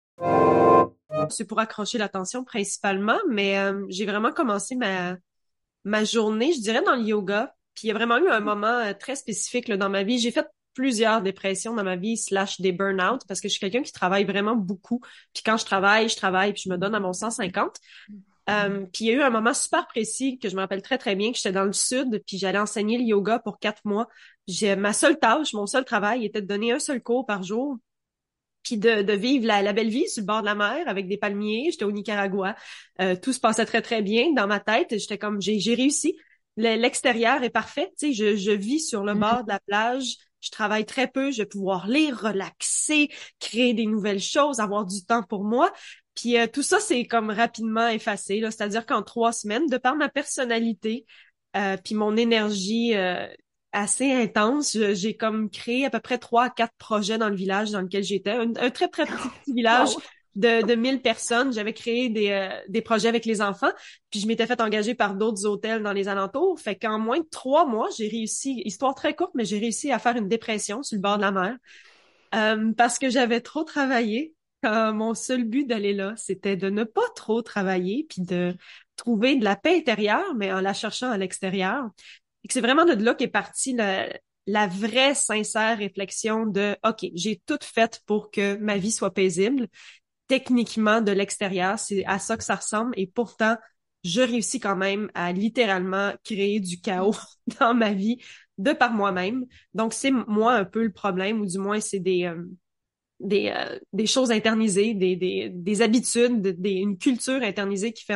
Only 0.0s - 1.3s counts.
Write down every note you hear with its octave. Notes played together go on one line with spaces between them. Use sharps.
F2 A2 D#3 G3 F4 C5
G2 D3 D#3 D#5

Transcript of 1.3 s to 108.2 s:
C'est pour accrocher l'attention principalement, mais euh, j'ai vraiment commencé ma ma journée, je dirais, dans le yoga. Puis il y a vraiment eu un moment euh, très spécifique là, dans ma vie. J'ai fait plusieurs dépressions dans ma vie, slash des burn-out, parce que je suis quelqu'un qui travaille vraiment beaucoup. Puis quand je travaille, je travaille, puis je me donne à mon 150. Euh, puis il y a eu un moment super précis que je me rappelle très très bien que j'étais dans le sud, puis j'allais enseigner le yoga pour quatre mois. J'ai ma seule tâche, mon seul travail était de donner un seul cours par jour, puis de, de vivre la, la belle vie sur le bord de la mer avec des palmiers. J'étais au Nicaragua, Euh, tout se passait très très bien dans ma tête. J'étais comme j'ai j'ai réussi. Le- L'extérieur est parfait, tu sais, je, je vis sur le Mhm. bord de la plage. Je travaille très peu, je vais pouvoir lire, relaxer, créer des nouvelles choses, avoir du temps pour moi. Puis euh, tout ça, c'est comme rapidement effacé. là. C'est-à-dire qu'en trois semaines, de par ma personnalité, euh, puis mon énergie euh, assez intense, j'ai comme créé à peu près trois à quatre projets dans le village dans lequel j'étais. Un, un très, très petit village Wow. de, de 1000 personnes. J'avais créé des, euh, des projets avec les enfants, puis je m'étais fait engager par d'autres hôtels dans les alentours. Fait qu'en moins de trois mois, j'ai réussi, histoire très courte, mais j'ai réussi à faire une dépression sur le bord de la mer euh, parce que j'avais trop travaillé. Euh, mon seul but d'aller là, c'était de ne pas trop travailler, puis de trouver de la paix intérieure, mais en la cherchant à l'extérieur. C'est vraiment de là qu'est partie la, la vraie sincère réflexion de OK, j'ai tout fait pour que ma vie soit paisible. Techniquement, de l'extérieur, c'est à ça que ça ressemble. Et pourtant, je réussis quand même à littéralement créer du chaos dans ma vie de par moi-même. Donc, c'est moi un peu le problème, ou du moins, c'est des, euh, des, euh, des choses internisées, des, des, des habitudes, des, une culture internisée qui fait